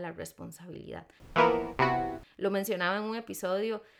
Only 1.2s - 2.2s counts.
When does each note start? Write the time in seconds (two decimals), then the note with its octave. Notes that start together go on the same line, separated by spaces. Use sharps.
1.36 E3 F3 A#3 B3 E4 A#4
1.79 C3 B3 E4 F#4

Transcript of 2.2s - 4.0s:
Lo mencionaba en un episodio